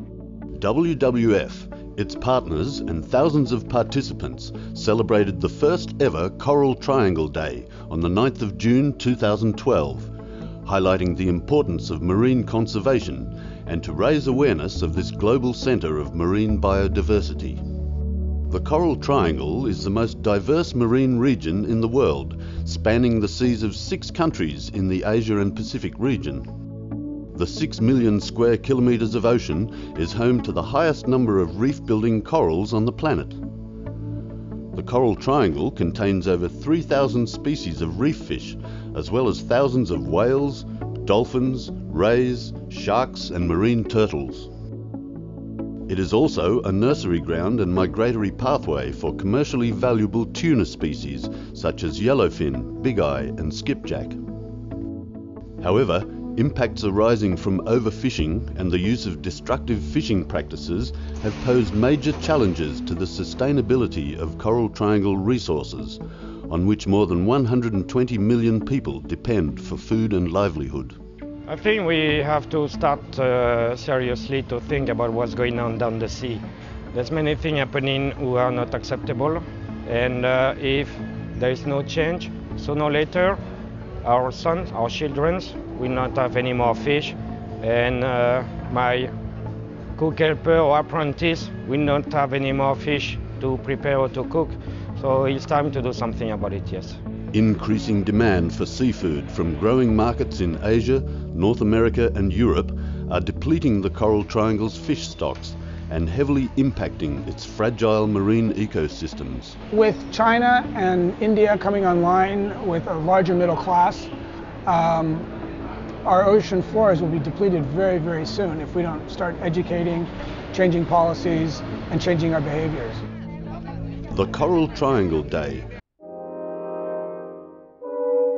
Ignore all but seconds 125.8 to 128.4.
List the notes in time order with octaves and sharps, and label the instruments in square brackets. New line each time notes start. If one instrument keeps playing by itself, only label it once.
[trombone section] G#1 F2 D#3 C4 D#4 G4
C#4 D4 G#4 B4